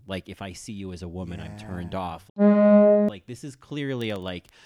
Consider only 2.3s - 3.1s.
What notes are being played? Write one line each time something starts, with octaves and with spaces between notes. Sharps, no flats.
G#3